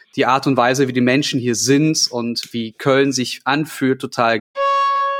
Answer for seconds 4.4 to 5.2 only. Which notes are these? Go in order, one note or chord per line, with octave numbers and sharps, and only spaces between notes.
C#5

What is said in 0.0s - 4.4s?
die Art und Weise, wie die Menschen hier sind und wie Köln sich anfühlt, total